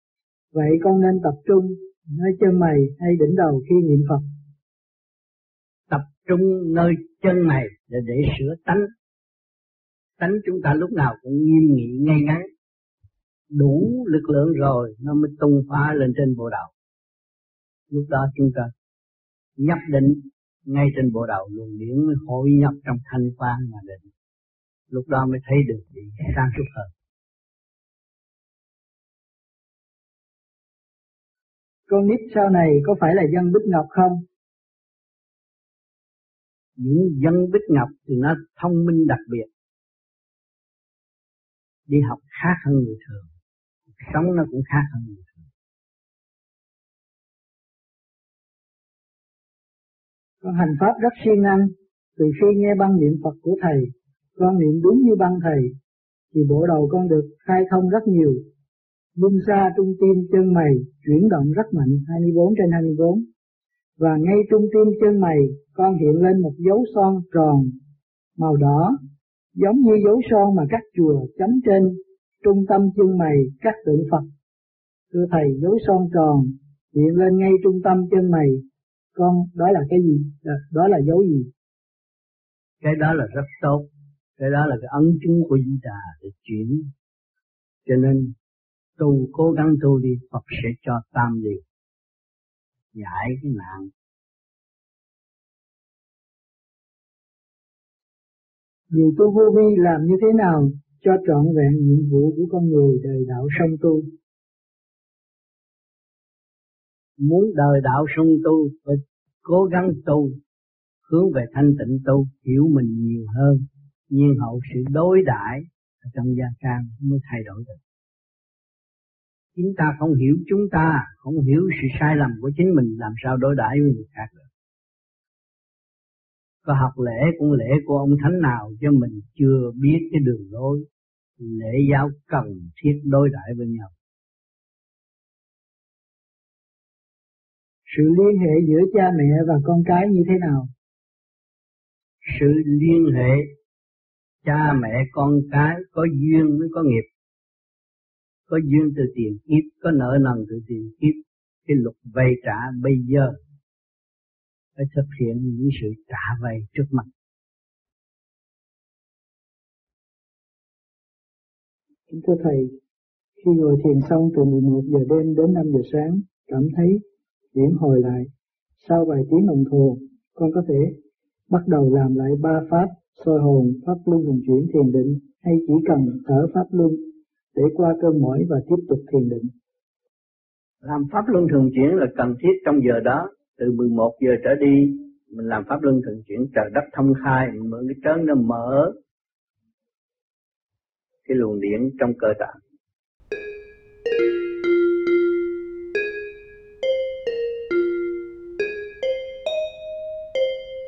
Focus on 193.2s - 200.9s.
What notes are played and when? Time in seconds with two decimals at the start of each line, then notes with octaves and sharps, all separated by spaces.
193.32 G#4
194.06 A#4
194.12 G#4
194.19 F4
194.64 F4
195.07 F4
195.95 G#4
196.83 C5
197.27 A#4
197.71 F4
198.60 G#4
199.03 C5
199.46 D#5
200.35 C5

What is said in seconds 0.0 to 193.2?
Vậy con nên tập trung nơi chân mày hay đỉnh đầu khi niệm Phật. Tập trung nơi chân mày để để sửa tánh. Tánh chúng ta lúc nào cũng nghiêm nghị, ngay ngắn. Đủ lực lượng rồi, nó mới tung phá lên trên bộ đầu. Lúc đó chúng ta nhập định ngay trên bộ đầu, luồng điển mới hội nhập trong thanh quan mà định. Lúc đó mới thấy được bị sáng suốt hơn. Con nít sau này có phải là dân Bích Ngọc không? Những dân Bích Ngọc thì nó thông minh đặc biệt. Đi học khác hơn người thường. Sống nó cũng khác hơn người thường. Con hành pháp rất siêng năng. Từ khi nghe băng niệm Phật của Thầy, con niệm đúng như băng Thầy, thì bộ đầu con được khai thông rất nhiều Bung xa trung tim chân mày chuyển động rất mạnh 24 trên 24 và ngay trung tim chân mày con hiện lên một dấu son tròn màu đỏ giống như dấu son mà các chùa chấm trên trung tâm chân mày các tượng Phật. Thưa thầy, dấu son tròn hiện lên ngay trung tâm chân mày, con đó là cái gì? À, đó là dấu gì? Cái đó là rất tốt. Cái đó là cái ấn chứng của Di Đà để chuyển. Cho nên tu cố gắng tu đi Phật sẽ cho tam điều. Giải cái nạn. Người tu vô vi làm như thế nào cho trọn vẹn nhiệm vụ của con người đời đạo song tu? Muốn đời đạo song tu phải cố gắng tu, hướng về thanh tịnh tu, hiểu mình nhiều hơn, nhiên hậu sự đối đãi trong gia can mới thay đổi được Chúng ta không hiểu chúng ta, không hiểu sự sai lầm của chính mình làm sao đối đãi với người khác được. Có học lễ cũng lễ của ông thánh nào cho mình chưa biết cái đường lối, lễ giáo cần thiết đối đãi với nhau. Sự liên hệ giữa cha mẹ và con cái như thế nào? Sự liên hệ cha mẹ con cái có duyên mới có nghiệp có duyên từ tiền kiếp có nợ nần từ tiền kiếp. Cái luật vay trả bây giờ phải thực hiện những sự trả vay trước mặt. Kính thưa Thầy, khi ngồi thiền xong từ 11 giờ đêm đến 5 giờ sáng, cảm thấy điểm hồi lại. Sau vài tiếng đồng hồ, con có thể bắt đầu làm lại ba pháp soi hồn, pháp luân thường chuyển thiền định hay chỉ cần thở pháp luân để qua cơn mỏi và tiếp tục thiền định. Làm pháp luân thường chuyển là cần thiết trong giờ đó, từ 11 giờ trở đi mình làm pháp luân thường chuyển trời đất thông khai, mình mượn cái trớn nó mở cái luồng điện trong cơ tạng.